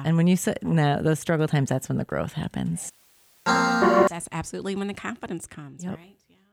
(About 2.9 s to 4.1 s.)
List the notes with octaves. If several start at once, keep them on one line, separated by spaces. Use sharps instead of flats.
F3 A#3 C4
G3 F4 F#4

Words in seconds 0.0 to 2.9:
and when you sit no, those struggle times, that's when the growth happens.